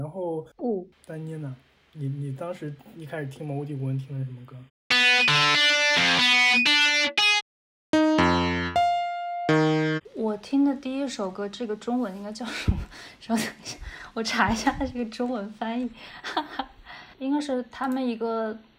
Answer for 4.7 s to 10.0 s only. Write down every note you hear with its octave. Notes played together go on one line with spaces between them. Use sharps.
B3
D3
D4
F2
B3
D4
G#4
D#4
F2
F5
D#3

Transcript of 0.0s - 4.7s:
然后哦，丹妮呢？你你当时一开始听蘑菇帝国，你听的什么歌？